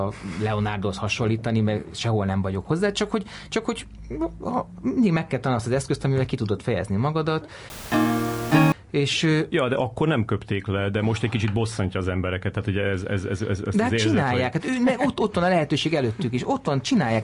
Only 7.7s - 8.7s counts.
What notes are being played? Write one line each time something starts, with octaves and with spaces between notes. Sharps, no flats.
A#2 A#3 D#4
D#3 A#3 C#4 A#4 C#5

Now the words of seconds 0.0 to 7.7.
a Leonardohoz hasonlítani, mert sehol nem vagyok hozzá, csak hogy, csak hogy ha, mindig meg kell tanulni azt az eszközt, amivel ki tudod fejezni magadat,